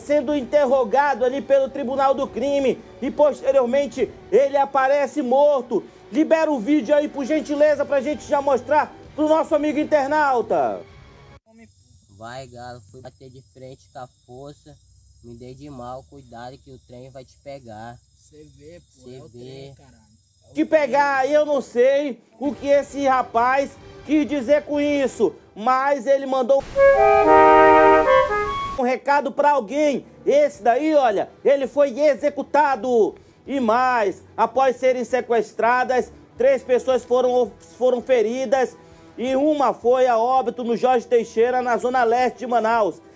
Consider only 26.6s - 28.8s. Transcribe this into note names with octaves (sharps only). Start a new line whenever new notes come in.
C#5
G#4 E5 G5
D#4 G4 A#4
C5 D5 B5 C#6
G#4
C#6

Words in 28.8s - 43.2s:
um recado para alguém. Esse daí, olha, ele foi executado. E mais, após serem sequestradas, três pessoas foram, foram feridas e uma foi a óbito no Jorge Teixeira, na zona leste de Manaus.